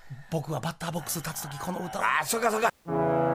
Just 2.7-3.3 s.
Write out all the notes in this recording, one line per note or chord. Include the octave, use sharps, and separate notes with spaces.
E2 C#3 E3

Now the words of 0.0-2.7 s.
僕はバッターボックス立つとき、この歌を、ああ、そうかそうか。